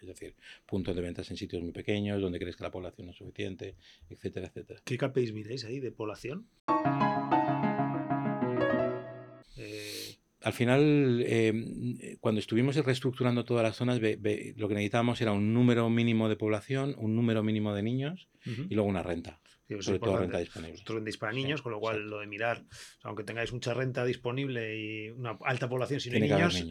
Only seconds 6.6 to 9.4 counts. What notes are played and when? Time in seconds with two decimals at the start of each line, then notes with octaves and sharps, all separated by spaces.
6.68 D#4 A5 C#6
6.85 C#3
7.00 G#3 G#5 B5
7.16 C#3
7.31 D#4 F#5 A5
7.48 C#3
7.63 G#3
7.78 C#3
7.94 D#4
8.10 C#3
8.25 G#3
8.42 B2
8.57 D#4 C#5
8.70 B2 D#5
8.79 E5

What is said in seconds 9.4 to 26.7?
Eh... al final, cuando estuvimos reestructurando todas las zonas, lo que necesitábamos era un número mínimo de población, un número mínimo de niños y luego una renta sobre todo renta disponible. renta para niños, con lo cual lo de mirar, aunque tengáis mucha renta disponible y una alta población sin niños,